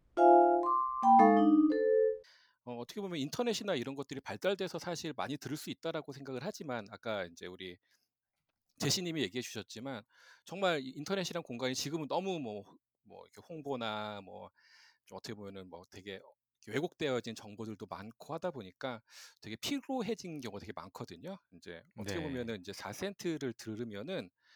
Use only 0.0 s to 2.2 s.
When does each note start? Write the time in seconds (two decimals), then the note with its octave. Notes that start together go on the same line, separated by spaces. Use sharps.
0.17 D#4 F4 C5 E5 F5 G#5
0.63 C6 D6
1.03 A#3 G5 B5
1.19 G#3 D#4 A4 F5 C#6
1.37 D4 D#4
1.70 A4 C5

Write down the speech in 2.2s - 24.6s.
어, 어떻게 보면 인터넷이나 이런 것들이 발달돼서 사실 많이 들을 수 있다라고 생각을 하지만 아까 이제 우리 제시님이 얘기해 주셨지만 정말 이 인터넷이란 공간이 지금은 너무 뭐, 뭐 이렇게 홍보나 뭐좀 어떻게 보면은 뭐 되게 왜곡되어진 정보들도 많고 하다 보니까 되게 피로해진 경우가 되게 많거든요. 이제 어떻게 네. 보면은 이제 4센트를 들으면은